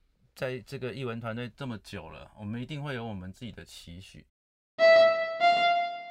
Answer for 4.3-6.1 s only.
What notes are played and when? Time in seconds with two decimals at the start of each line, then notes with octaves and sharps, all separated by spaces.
4.80 E5
5.41 F5